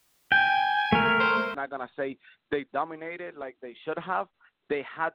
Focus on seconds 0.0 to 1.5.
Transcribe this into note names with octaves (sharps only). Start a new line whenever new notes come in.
G5 G#5
A3 A#4
C5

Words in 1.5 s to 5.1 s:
not going to say they dominated like they should have. They had